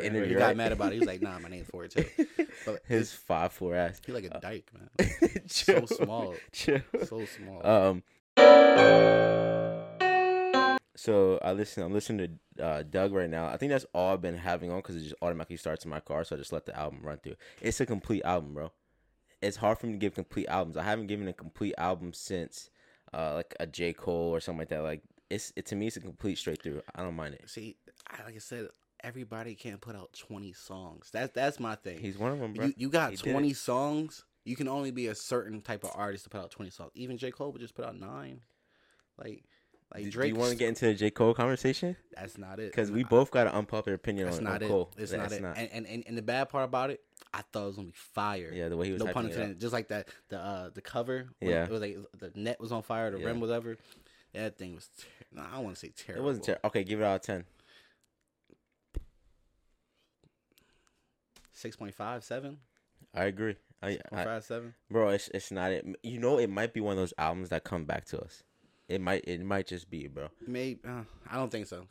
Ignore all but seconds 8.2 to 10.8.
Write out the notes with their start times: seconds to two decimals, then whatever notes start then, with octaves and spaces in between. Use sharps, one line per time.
8.37 B3 C#4 D4 E4 A#4
8.76 A1 G5 C#6
10.01 F#4
10.54 C4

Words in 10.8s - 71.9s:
so I listen. I'm listening to uh, Dugg right now. I think that's all I've been having on because it just automatically starts in my car. So I just let the album run through. It's a complete album, bro. It's hard for me to give complete albums. I haven't given a complete album since uh, like a J Cole or something like that. Like it's it to me, it's a complete straight through. I don't mind it. See, I, like I said, everybody can't put out twenty songs. That's that's my thing. He's one of them, bro. you, you got He twenty songs. You can only be a certain type of artist to put out twenty songs. Even J Cole would just put out nine. Like, like Do Drake. you want to get into the J Cole conversation? That's not it. Because we both got an unpopular opinion That's on, not on it. Cole. It's That's not it. And, and and and the bad part about it, I thought it was gonna be fire. Yeah, the way he was No pun intended. Just like that, the uh the cover. Yeah. It was like the net was on fire, the Yeah. rim, whatever. That thing was. Ter- no, I don't want to say terrible. it wasn't terrible. Okay, give it out of ten. Six point five, seven. I agree. I, Point I, seven. bro it's, it's not it you know it might be one of those albums that come back to us it might it might just be bro Maybe uh, I don't think so.